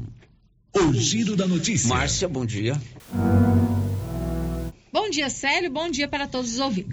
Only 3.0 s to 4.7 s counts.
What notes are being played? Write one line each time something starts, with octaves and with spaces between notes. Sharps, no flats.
G1 F#2 A#2 E3 A#3 B3
G1
B1 E3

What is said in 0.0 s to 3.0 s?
O Giro da Notícia. Márcia, bom dia.